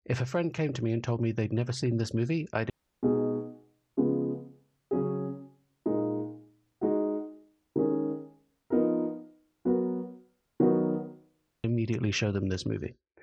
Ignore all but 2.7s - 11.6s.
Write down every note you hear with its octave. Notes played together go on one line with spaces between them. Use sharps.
B2 G#3 D#4 G#4
C#3 F3 G#3 B3
C#3 F#3 C#4 G#4
A#2 G#3 D#4
G#3 D#4 F#4
D#3 G#3 C#4 G#4
F3 B3 D#4 A#4
F#3 B3 F#4 A#4
D#3 F#3 B3 D#4 F#4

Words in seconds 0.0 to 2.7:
If a friend came to me and told me they'd never seen this movie, I'd